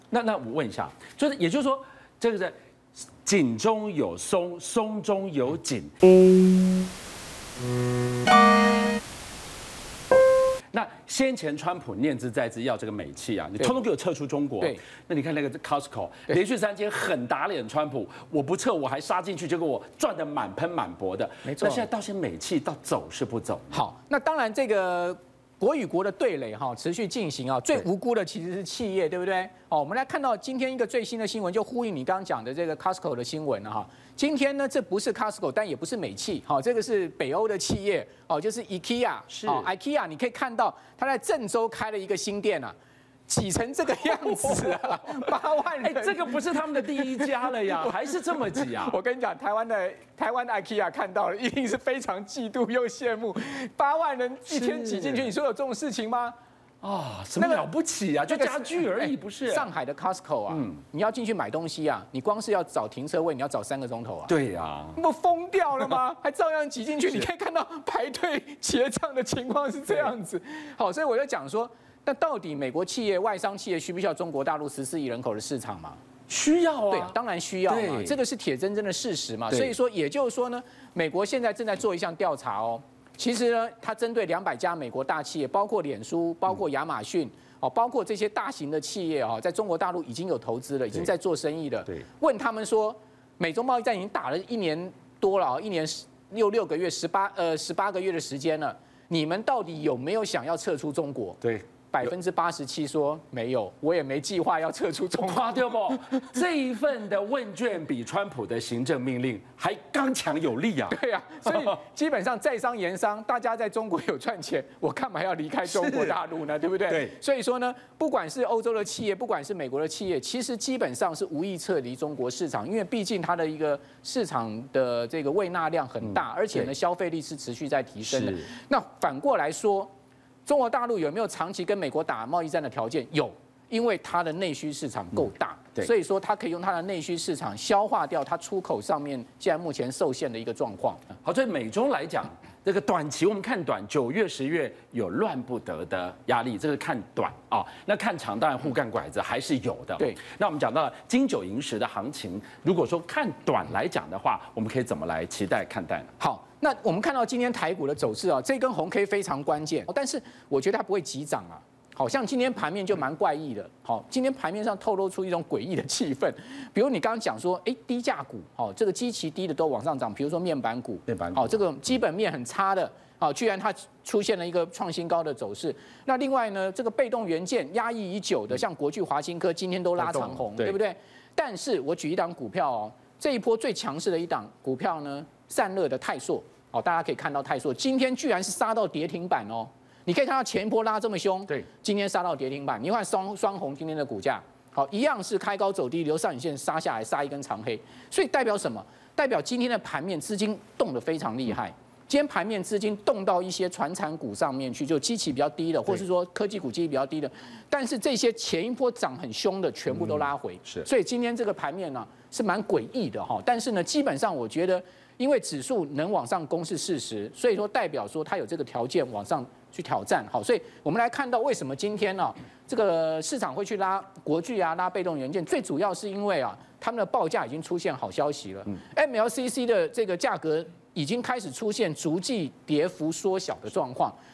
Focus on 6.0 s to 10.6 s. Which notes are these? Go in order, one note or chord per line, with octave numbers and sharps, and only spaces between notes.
F#3
B2
G#3 A#3 D#5 F#5 D6
C5